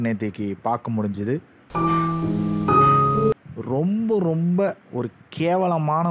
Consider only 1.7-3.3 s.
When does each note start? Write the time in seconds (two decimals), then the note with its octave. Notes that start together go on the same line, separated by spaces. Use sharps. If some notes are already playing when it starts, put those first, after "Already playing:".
1.74 E3 D6
2.22 G#2
2.68 C#3 D#6
3.15 A3